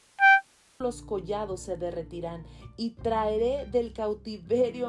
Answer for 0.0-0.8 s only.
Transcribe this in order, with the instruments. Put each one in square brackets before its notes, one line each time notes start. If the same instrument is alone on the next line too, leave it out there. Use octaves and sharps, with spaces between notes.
[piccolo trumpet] G5